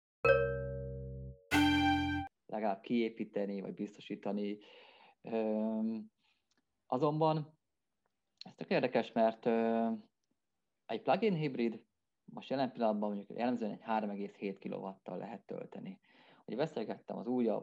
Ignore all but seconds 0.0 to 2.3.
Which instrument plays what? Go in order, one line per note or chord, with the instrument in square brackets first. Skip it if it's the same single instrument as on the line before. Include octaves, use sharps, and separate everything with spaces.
[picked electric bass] C2 [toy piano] A#4 C#5
[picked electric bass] F1 [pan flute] D4 [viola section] G5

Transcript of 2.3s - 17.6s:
legalább kiépíteni, vagy biztosítani. azonban ez tök érdekes, mert egy plug-in hibrid most jelen pillanatban mondjuk jellemzően egy 3,7 kW-tal lehet tölteni. Ugye beszélgettem az újabb,